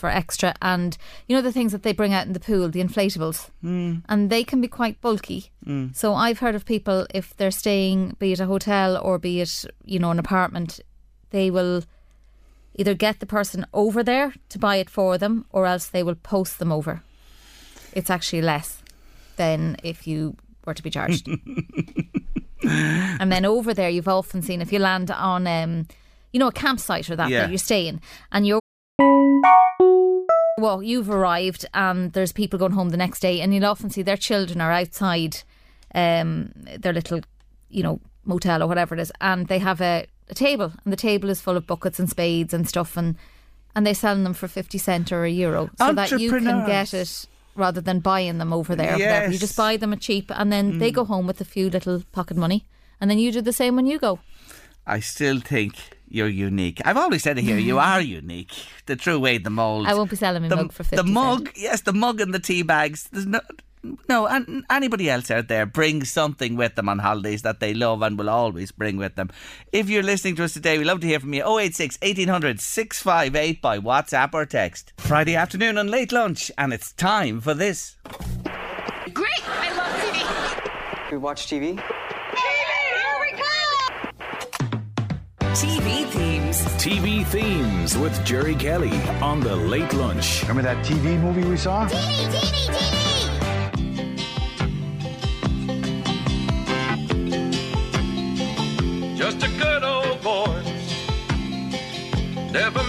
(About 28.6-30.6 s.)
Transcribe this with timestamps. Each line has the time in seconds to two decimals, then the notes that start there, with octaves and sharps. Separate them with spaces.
28.99 C#4 B5
29.43 F#5 A#5 C#6 D6
29.80 F#4
30.29 E5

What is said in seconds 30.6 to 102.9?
walk, you've arrived, and there's people going home the next day, and you'll often see their children are outside um, their little, you know, motel or whatever it is, and they have a, a table, and the table is full of buckets and spades and stuff, and and they're selling them for fifty cent or a euro, so that you can get it rather than buying them over there. whatever. You just buy them at cheap, and then they mm. go home with a few little pocket money, and then you do the same when you go. I still think you're unique. I've always said it here. You are unique. The true way, the mold. I won't be selling my the, mug for The 50 mug, yes, the mug and the tea bags. There's no. No, and anybody else out there brings something with them on holidays that they love and will always bring with them. If you're listening to us today, we love to hear from you. 086 1800 658 by WhatsApp or text. Friday afternoon on late lunch, and it's time for this. Great! I love TV. We watch TV. Here we go! TV themes. TV themes with Jerry Kelly on the late lunch. Remember that TV movie we saw? TV, TV, TV! Never